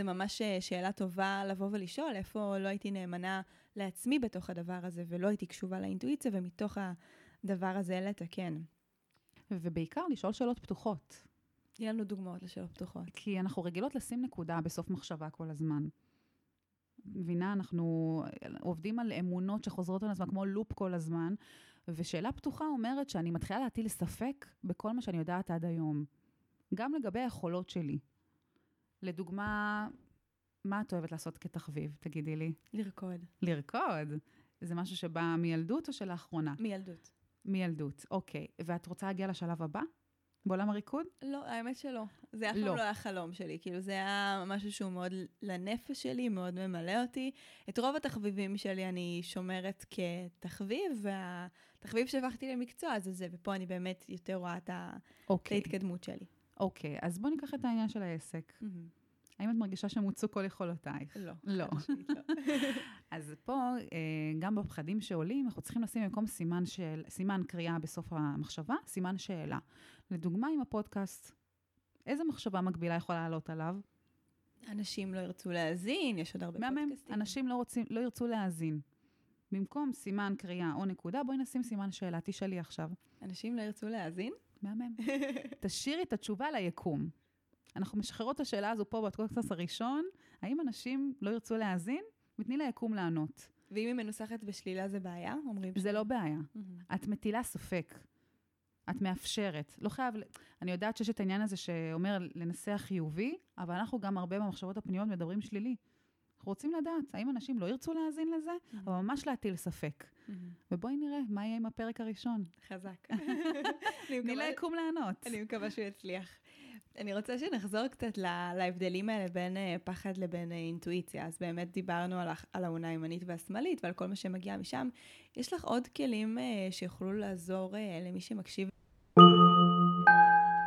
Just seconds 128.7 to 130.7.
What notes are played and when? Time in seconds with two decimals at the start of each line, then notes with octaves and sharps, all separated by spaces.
129.17 F3 A4 D#6 F#7
130.07 G#5 G6